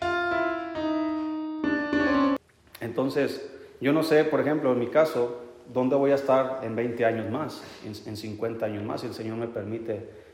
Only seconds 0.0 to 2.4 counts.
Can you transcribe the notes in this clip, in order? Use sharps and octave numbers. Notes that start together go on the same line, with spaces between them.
F4
E4
D#4
D4
D4
C#4
C4
C#4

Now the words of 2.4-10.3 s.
Entonces, yo no sé, por ejemplo, en mi caso, dónde voy a estar en 20 años más, en, 50 años más, si el Señor me permite